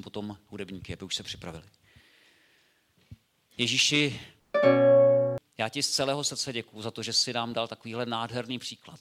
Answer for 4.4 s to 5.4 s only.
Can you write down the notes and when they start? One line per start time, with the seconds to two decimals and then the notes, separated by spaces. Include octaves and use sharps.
4.54 D5
4.63 B2 C#4 C#5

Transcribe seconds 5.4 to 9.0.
já ti z celého srdce děkuju za to, že jsi nám dal takovýhle nádherný příklad,